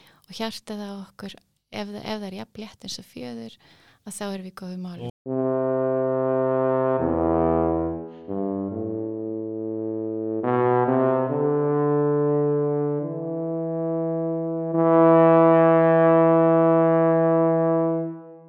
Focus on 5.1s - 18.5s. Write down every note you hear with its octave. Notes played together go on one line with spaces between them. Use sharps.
C3
E2
G2
A2
B2
C3
D3
E3
E3